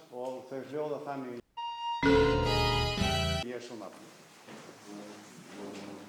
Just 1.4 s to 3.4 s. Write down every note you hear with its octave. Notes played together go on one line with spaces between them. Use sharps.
A#5
D#1 D2 D3 C#4 A4 B4 C5
G#4 D#5 B5
E2 C#3 G3 E5 G5 F#6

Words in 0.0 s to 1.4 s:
og þau hljóða þannig